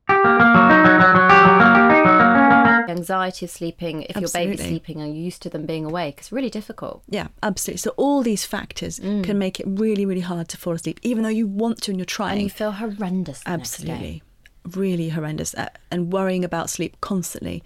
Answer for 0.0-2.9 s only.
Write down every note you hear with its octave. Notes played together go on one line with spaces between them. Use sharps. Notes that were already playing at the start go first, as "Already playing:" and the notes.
G4
A#3
A#3
F#3
D#4
F#3
F#3
F#3
G4
F#3
A#3
G4
D#4
F#3
A#3
C#4
A#3
A#3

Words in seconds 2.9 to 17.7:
anxiety of sleeping, if your baby's sleeping and you're used to them being awake, it's really difficult. Yeah, absolutely. So all these factors Mm. can make it really, really hard to fall asleep, even though you want to and you're trying. And you feel horrendous. The next day. absolutely, really horrendous, uh, and worrying about sleep constantly.